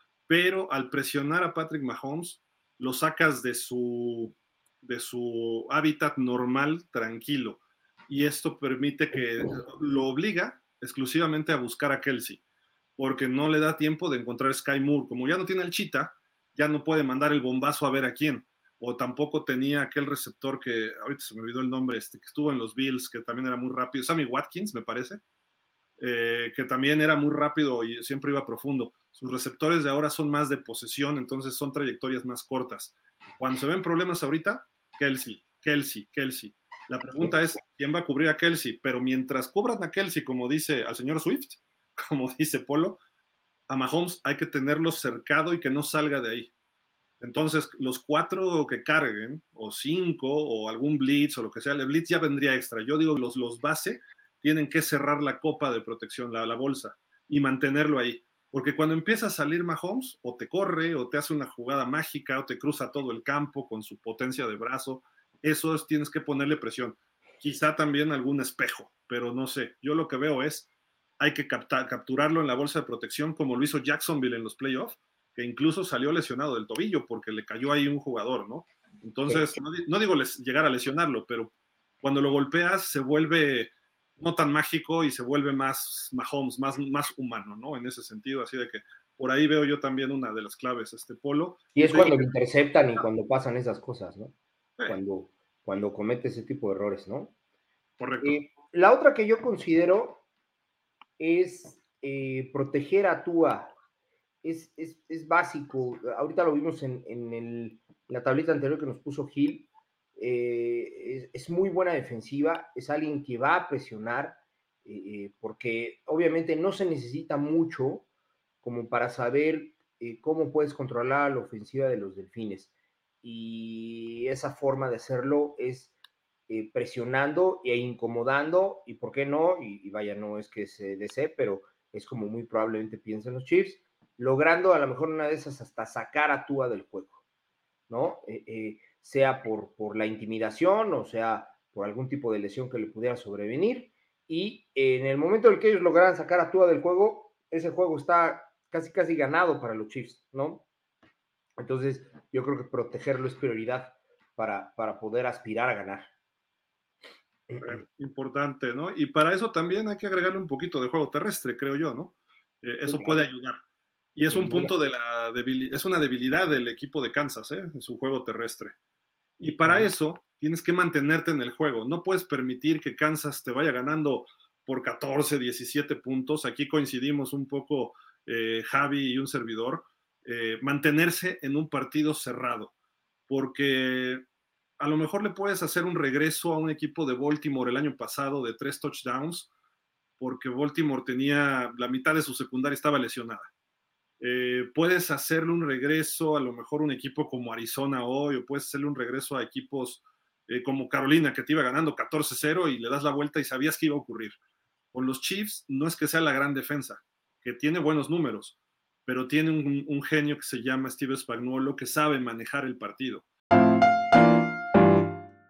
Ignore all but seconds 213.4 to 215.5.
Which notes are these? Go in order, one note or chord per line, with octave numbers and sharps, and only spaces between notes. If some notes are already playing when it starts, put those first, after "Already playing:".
A2 F3 C4 E4 F5
F5
E3 A#3 D4 F4 F5
G2 E3 G3 D4 F4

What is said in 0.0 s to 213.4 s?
pero al presionar a Patrick Mahomes, lo sacas de su de su hábitat normal, tranquilo. Y esto permite que lo obliga exclusivamente a buscar a Kelsey, porque no le da tiempo de encontrar Sky Moore. Como ya no tiene el chita, ya no puede mandar el bombazo a ver a quién. O tampoco tenía aquel receptor que, ahorita se me olvidó el nombre, este, que estuvo en los Bills, que también era muy rápido, Sammy Watkins, me parece, eh, que también era muy rápido y siempre iba profundo. Sus receptores de ahora son más de posesión, entonces son trayectorias más cortas. Cuando se ven problemas ahorita, Kelsey, Kelsey, Kelsey. La pregunta es, ¿quién va a cubrir a Kelsey? Pero mientras cubran a Kelsey, como dice al señor Swift, como dice Polo, a Mahomes hay que tenerlo cercado y que no salga de ahí. Entonces, los cuatro que carguen, o cinco, o algún blitz, o lo que sea, el blitz ya vendría extra. Yo digo, los, los base tienen que cerrar la copa de protección, la, la bolsa, y mantenerlo ahí. Porque cuando empieza a salir Mahomes, o te corre, o te hace una jugada mágica, o te cruza todo el campo con su potencia de brazo, eso es, tienes que ponerle presión. Quizá también algún espejo, pero no sé. Yo lo que veo es, hay que capturarlo en la bolsa de protección, como lo hizo Jacksonville en los playoffs, que incluso salió lesionado del tobillo porque le cayó ahí un jugador, ¿no? Entonces, no, no digo les, llegar a lesionarlo, pero cuando lo golpeas se vuelve no tan mágico y se vuelve más Mahomes, más, más humano, ¿no? En ese sentido, así de que por ahí veo yo también una de las claves, este polo. Y es cuando lo interceptan y cuando pasan esas cosas, ¿no? Cuando, cuando comete ese tipo de errores, ¿no? Correcto. Eh, la otra que yo considero es eh, proteger a Tua. Es, es, es, básico. Ahorita lo vimos en, en el, la tablita anterior que nos puso Gil. Eh, es, muy buena defensiva, es alguien que va a presionar, eh, eh, porque obviamente no se necesita mucho como para saber cómo puedes controlar la ofensiva de los delfines. Y esa forma de hacerlo es presionando e incomodando, y por qué no, y, vaya, no es que se desee, pero es como muy probablemente piensen los Chiefs, logrando a lo mejor una de esas hasta sacar a Tua del juego, ¿no? Sea por, por la intimidación o sea por algún tipo de lesión que le pudiera sobrevenir. Y en el momento en el que ellos lograran sacar a Tua del juego, ese juego está casi casi ganado para los Chiefs, ¿no? Entonces, yo creo que protegerlo es prioridad para, para poder aspirar a ganar. Importante, ¿no? Y para eso también hay que agregarle un poquito de juego terrestre, creo yo, ¿no? Eh, eso puede ayudar. Y es un punto de la debilidad, es una debilidad del equipo de Kansas, ¿eh? En su juego terrestre. Y para eso tienes que mantenerte en el juego. No puedes permitir que Kansas te vaya ganando por 14, 17 puntos. Aquí coincidimos un poco eh, Javi y un servidor. Eh, mantenerse en un partido cerrado. Porque a lo mejor le puedes hacer un regreso a un equipo de Baltimore el año pasado de tres touchdowns, porque Baltimore tenía la mitad de su secundaria estaba lesionada. Eh, puedes hacerle un regreso a lo mejor un equipo como Arizona hoy, o puedes hacerle un regreso a equipos eh, como Carolina, que te iba ganando 14-0 y le das la vuelta y sabías que iba a ocurrir. Con los Chiefs no es que sea la gran defensa, que tiene buenos números, pero tiene un, genio que se llama Steve Spagnuolo que sabe manejar el partido.